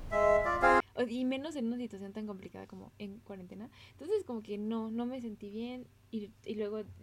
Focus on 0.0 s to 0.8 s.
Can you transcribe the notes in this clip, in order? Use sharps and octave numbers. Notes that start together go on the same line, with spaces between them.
G#3 E5
F4 D5
C4 F4 G#4 F5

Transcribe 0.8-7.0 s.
y menos en una situación tan complicada como en cuarentena. Entonces como que no, no me sentí bien y, y luego